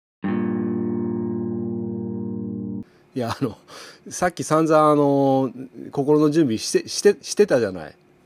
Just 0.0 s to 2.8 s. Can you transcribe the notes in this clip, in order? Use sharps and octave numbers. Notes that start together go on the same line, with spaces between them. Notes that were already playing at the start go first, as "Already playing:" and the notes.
G2 A#2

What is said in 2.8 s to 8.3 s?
いやあのさっき散々あの心の準備してしてしてたじゃない。